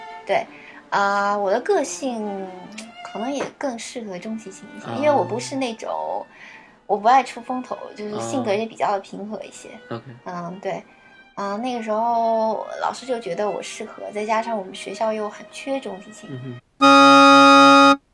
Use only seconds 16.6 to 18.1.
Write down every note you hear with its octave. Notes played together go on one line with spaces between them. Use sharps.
C#4 D#6